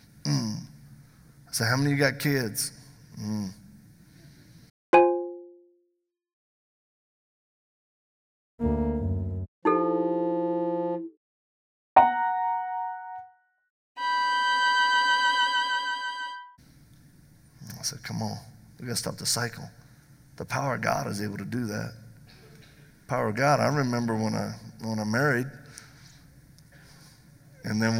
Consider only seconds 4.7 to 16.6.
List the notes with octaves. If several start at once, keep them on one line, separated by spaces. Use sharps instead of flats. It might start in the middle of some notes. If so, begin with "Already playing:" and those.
F4 C5 G#5
D2 A#3
F#2
F3 D#4 E4 G4 A4
F#5 A#5
B5 G6